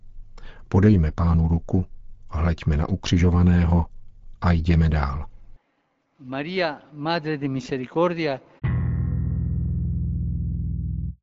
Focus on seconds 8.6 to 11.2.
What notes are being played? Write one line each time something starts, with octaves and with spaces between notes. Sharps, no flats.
B1 E2 G2 A#2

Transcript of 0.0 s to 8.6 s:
Podejme pánu ruku, hleďme na ukřižovaného a jdeme dál. Maria, Madre di Misericordia,